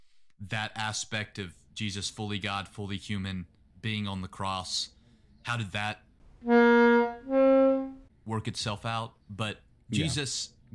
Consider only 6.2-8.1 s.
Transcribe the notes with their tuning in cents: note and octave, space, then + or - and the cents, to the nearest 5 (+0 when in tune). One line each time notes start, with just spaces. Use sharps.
A#3 +25
C4 +40